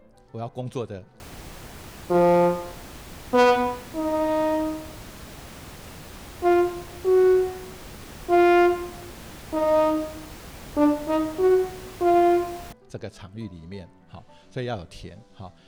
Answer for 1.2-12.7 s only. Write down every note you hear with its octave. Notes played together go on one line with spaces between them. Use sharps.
F3
B3
D#4
F4
F#4
F4
D#4
D4
D#4
F#4
F4